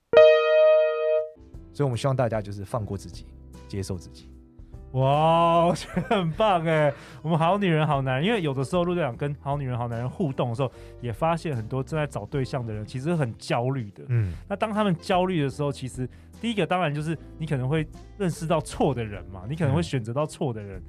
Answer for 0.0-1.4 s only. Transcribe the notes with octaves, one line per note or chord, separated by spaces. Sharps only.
A#4 D#5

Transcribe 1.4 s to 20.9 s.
所以我们希望大家就是放过自己，接受自己。哇，我觉得很棒哎！我们好女人好男人，因为有的时候陆队长跟好女人好男人互动的时候，也发现很多正在找对象的人其实很焦虑的。嗯，那当他们焦虑的时候，其实第一个当然就是你可能会认识到错的人嘛，你可能会选择到错的人。